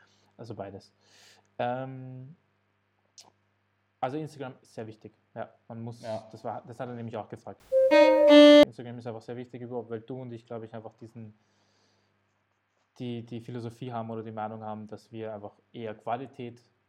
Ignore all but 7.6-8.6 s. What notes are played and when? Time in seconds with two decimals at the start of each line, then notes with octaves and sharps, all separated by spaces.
7.72 C5
7.91 D#4 D5
8.04 C5
8.18 D5
8.29 D4